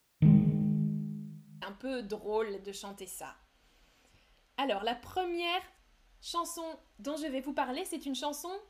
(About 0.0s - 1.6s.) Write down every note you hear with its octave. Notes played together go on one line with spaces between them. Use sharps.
D#3 G#3